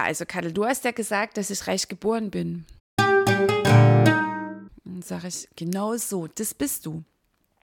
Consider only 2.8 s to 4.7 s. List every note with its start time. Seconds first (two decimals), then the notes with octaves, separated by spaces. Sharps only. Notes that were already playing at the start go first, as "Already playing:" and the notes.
2.98 G4
3.27 G3 G4
3.49 G#4
3.65 A#2 D3 G3
4.06 D#4